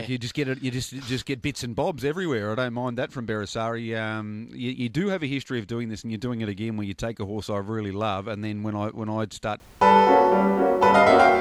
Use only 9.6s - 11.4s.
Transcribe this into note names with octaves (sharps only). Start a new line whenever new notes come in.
G3 A4 B4
A#3 C#4 F#4
G3
A#3 C#4 F#4
G3 A4 B4
D#5 F5
A#3 C#4 F#4 E5 F#5
F5 G5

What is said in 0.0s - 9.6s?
Like you just get it. You just just get bits and bobs everywhere. I don't mind that from Beresari. Um, you, you do have a history of doing this, and you're doing it again where you take a horse I really love, and then when I when I start